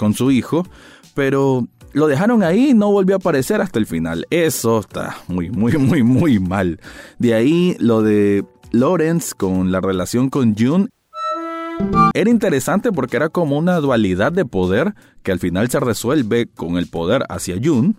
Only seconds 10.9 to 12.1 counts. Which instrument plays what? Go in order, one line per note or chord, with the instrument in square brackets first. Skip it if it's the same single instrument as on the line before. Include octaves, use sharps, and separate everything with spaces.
[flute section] D#5 E6
E4
[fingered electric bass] G3
[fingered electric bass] D1 E3 A3 [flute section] G5 D6 F6